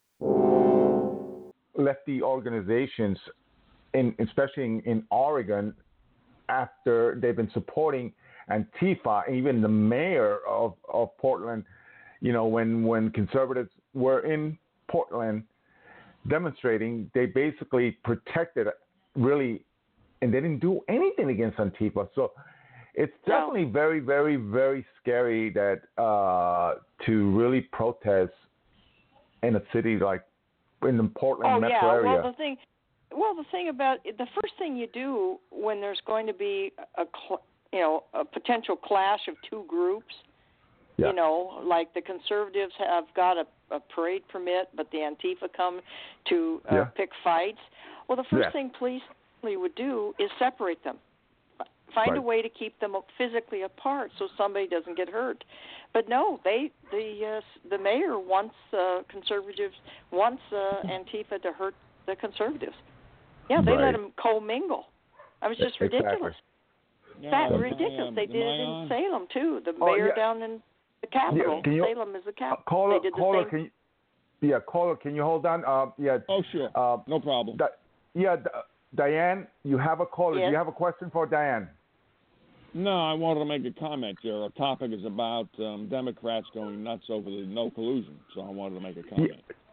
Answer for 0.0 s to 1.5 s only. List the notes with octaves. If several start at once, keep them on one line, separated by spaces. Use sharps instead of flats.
D2 G#2 C3 G3 F#4 A4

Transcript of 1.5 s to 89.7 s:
lefty organizations, in, especially in, in Oregon, after they've been supporting Antifa, even the mayor of, of Portland, you know, when, when conservatives were in Portland demonstrating, they basically protected really, and they didn't do anything against Antifa. So it's definitely very, very, very scary that uh, to really protest in a city like in the Portland Oh metro yeah. area. Well, the thing, well, the thing about the first thing you do when there's going to be a, cl- you know, a potential clash of two groups. Yeah. You know, like the conservatives have got a, a parade permit, but the Antifa come to uh, Yeah. pick fights. Well, the first Yeah. thing police would do is separate them. Find a way to keep them physically apart so somebody doesn't get hurt. But no, they the uh, the mayor wants uh, conservatives wants uh, Antifa to hurt the conservatives. Yeah, they Right. let them commingle. I was just Exactly. ridiculous. Yeah, That am ridiculous. They did it in on? Salem too. The Oh, mayor yeah. down in the capital. can you- Salem is the Uh, capital. caller, they did the caller, same. can you, yeah, caller, can you hold on? Uh, yeah, Oh, sure. uh, no problem. Di- yeah, Di- Diane, you have a caller. Yes. Do you have a question for Diane? No, I wanted to make a comment there. Our topic is about um, Democrats going nuts over the no collusion, so I wanted to make a comment.